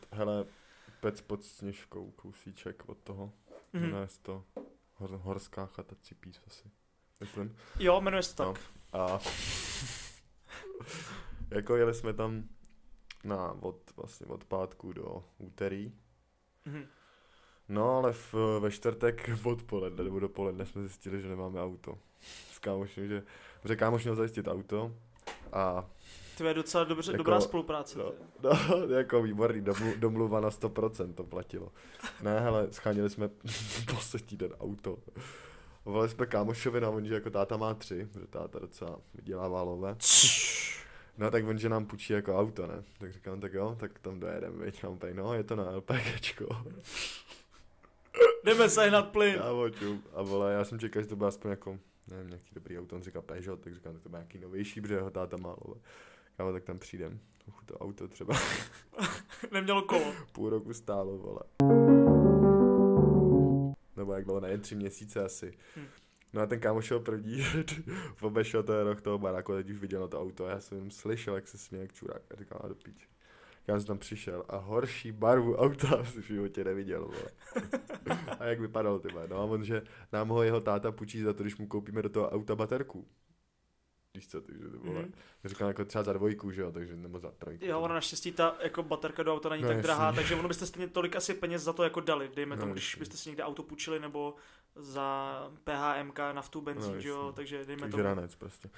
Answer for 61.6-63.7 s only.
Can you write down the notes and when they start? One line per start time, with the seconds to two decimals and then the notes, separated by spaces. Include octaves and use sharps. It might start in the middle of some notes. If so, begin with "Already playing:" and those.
Already playing: C#3
61.69 A#3
61.88 C#4
62.07 D2
62.24 G3
62.42 G3
62.60 B3
62.78 G3
62.96 D2
63.14 F#3
63.32 C#3
63.50 C#3